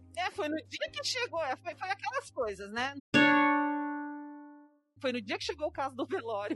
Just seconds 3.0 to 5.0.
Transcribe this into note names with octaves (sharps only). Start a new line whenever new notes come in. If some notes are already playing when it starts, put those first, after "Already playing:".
D4 C#5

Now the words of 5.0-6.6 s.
Foi no dia que chegou o caso do velório.